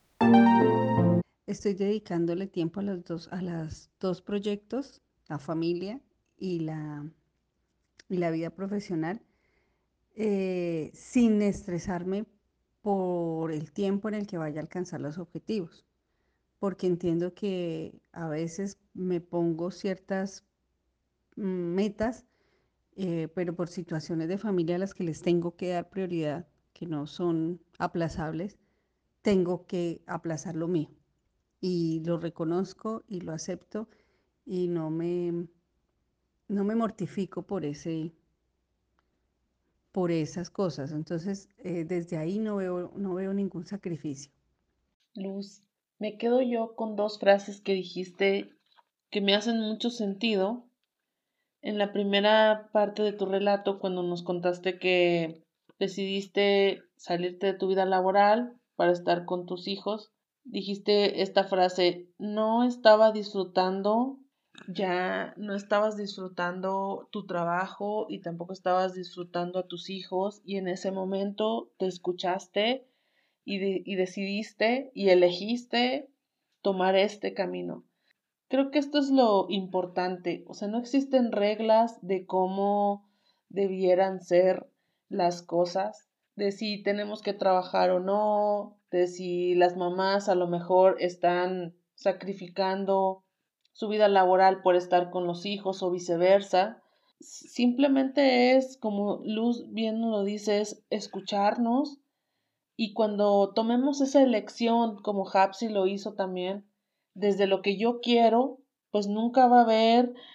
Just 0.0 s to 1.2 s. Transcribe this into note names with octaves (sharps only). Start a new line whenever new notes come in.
A#2 G3 A#3 A5
G5
A#5
A#2 A3 C4
A2 F3 C4